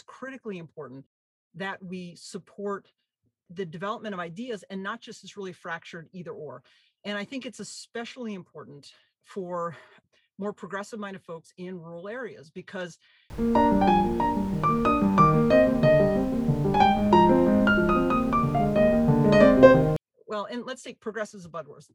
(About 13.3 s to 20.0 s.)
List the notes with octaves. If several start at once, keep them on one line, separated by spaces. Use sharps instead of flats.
A#3
D4 A#5
G2
G5
F3 G#5
A#3
D4 A#5
G2
D#3
D6
A#3
D4 D#6
G2
D#3 D6
A#3
C4 D#5
D#2
D3 D#5
G3
C4
D#2
D3
G3
G#5
G#2 G5
G#2
F3 A#5
C4
G#2
G#2
F6
F3
D#6
C4
D#2 D#6
D#2
D6
D3
F5
G#3
D#2 D#5
D#2
D3
G#3
D#5
C4 D5
C3
C5
D#3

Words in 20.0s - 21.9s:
well, and let's take progressive as a buzzword.